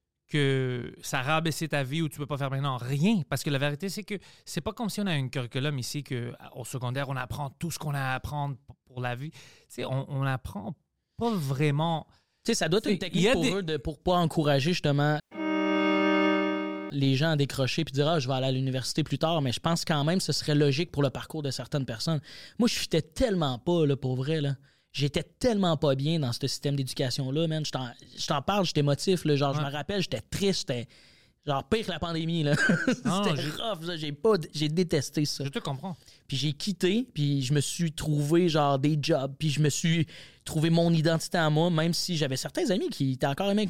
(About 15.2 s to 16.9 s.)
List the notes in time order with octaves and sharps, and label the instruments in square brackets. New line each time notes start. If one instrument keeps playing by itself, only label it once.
[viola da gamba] G3 D#4